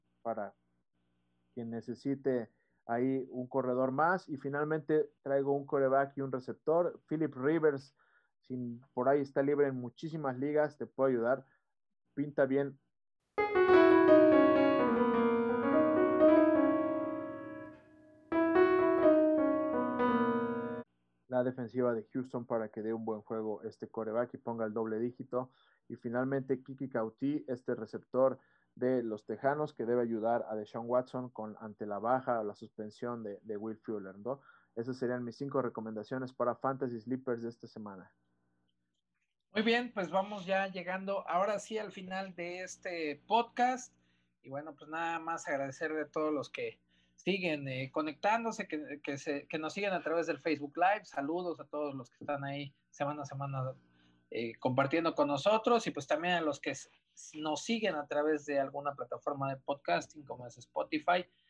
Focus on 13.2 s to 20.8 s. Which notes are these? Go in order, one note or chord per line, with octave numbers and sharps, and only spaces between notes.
G#4
F#4
F#4
E4
E4
D#4
C#4
C#4
B3
A#3
B3
A#3
B3
C#4
D#4
F#4
D#4
E4
D#4
C#4
E4
F#4
E4
E4
D#4
C#4
B3
B3
A#3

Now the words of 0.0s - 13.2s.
para quien necesite ahí un corredor más. Y finalmente traigo un coreback y un receptor. Philip Rivers, sin, por ahí está libre en muchísimas ligas, te puede ayudar. Pinta bien